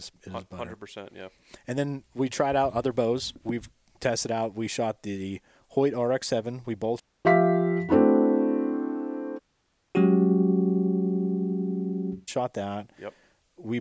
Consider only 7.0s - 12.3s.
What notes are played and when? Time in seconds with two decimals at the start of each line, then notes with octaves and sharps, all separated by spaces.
7.25 F3 G4 E5 F5 B6
7.89 A3 C4 D4 E4 F#4
9.95 F#3 G#3 C#4 F#4 G4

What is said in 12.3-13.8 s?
shot that. Yep. We